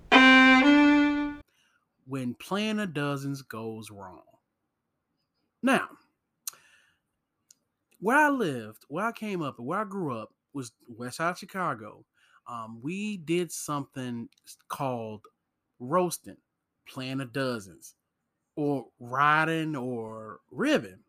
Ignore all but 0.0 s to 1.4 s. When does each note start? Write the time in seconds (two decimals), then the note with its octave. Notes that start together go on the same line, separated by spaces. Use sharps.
0.11 C4
0.63 D4